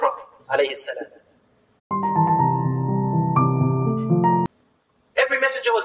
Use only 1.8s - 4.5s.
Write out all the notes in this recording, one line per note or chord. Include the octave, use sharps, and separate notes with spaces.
G3 C6
A#5
E3 A5
A5
C3 A#5
C3
G3
E3
C3 D6
C3
A3
F3
A#5